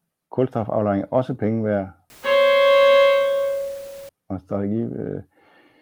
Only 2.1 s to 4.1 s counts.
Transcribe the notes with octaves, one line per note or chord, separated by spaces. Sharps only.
C5 C#5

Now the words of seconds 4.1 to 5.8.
og strategi, øh,